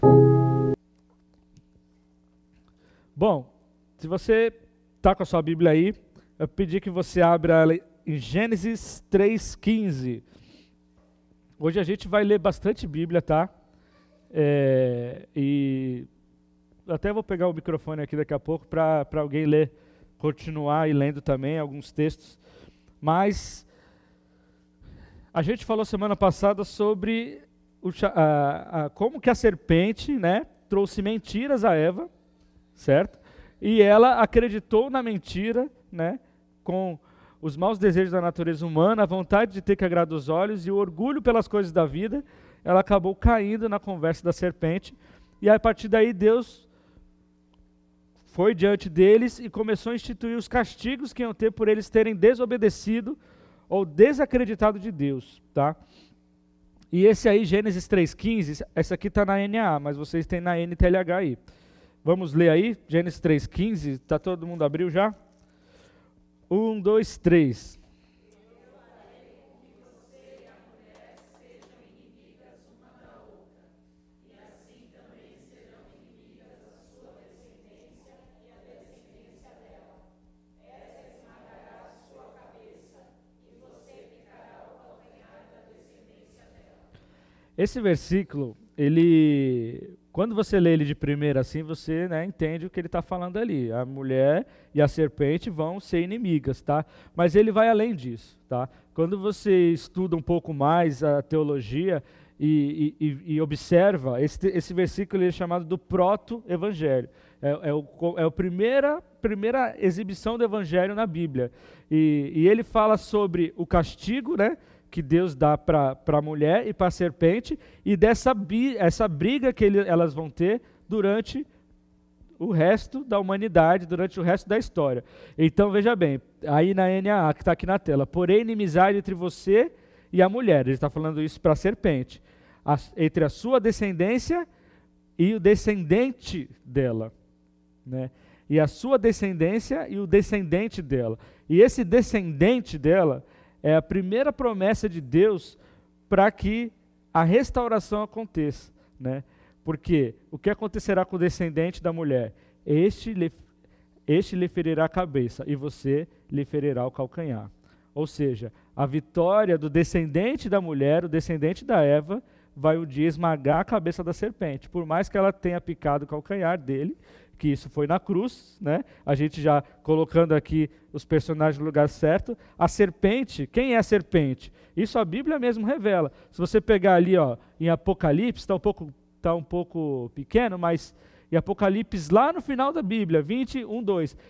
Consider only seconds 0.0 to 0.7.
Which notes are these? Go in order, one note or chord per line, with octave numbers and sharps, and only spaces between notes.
C3 E3 G#4